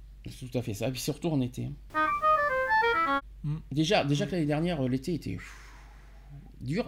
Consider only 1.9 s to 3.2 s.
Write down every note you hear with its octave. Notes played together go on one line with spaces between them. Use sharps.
D#4
D6
D#5
D5
C5
A5
A#4
E4
C#4